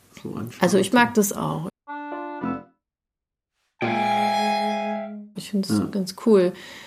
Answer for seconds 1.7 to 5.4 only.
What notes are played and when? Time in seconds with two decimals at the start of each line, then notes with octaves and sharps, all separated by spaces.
1.88 D4
2.12 F4 D5
2.41 F1 B3 D5 F5 E6
3.82 A#2 G#3 E5 F5 G5 G#5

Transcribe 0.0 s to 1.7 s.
so anschaut. Mhm. also ich mag das auch.